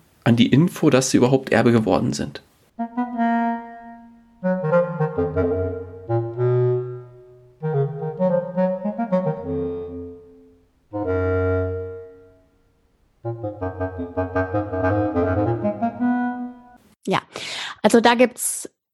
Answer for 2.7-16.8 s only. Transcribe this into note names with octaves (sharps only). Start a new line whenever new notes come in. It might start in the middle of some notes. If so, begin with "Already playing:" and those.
A#3
B3
A#3
F#3
D#3
F3
D#3
F2
F#2
F2
F#2
A#2
B2
D#3
C#3
D#3
F#3
F3
F#3
G#3
A#3
F#3
D#3
F2
G#2
F#2
A#2
G#2
F#2
F#2
F2
F#2
F#2
G#2
F#2
F#2
G#2
F2
F#2
G#2
A#2
G#3
A#3
B3